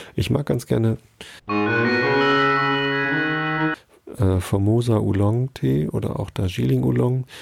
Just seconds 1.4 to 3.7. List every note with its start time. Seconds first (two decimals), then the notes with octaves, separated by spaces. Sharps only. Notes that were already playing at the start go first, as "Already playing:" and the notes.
1.49 G#2 C#6
1.66 A#2 F#6
1.85 B2 A#6
2.03 C#3 C#6
2.21 E6
2.39 B6
2.57 C#3 C#6
2.75 E6
2.92 G#6
3.05 C#3
3.11 D#3 F#6
3.28 B6
3.47 F#7
3.59 D#3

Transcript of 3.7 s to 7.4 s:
äh, Formosa Oolong-Tee oder auch Darjeeling Oolong.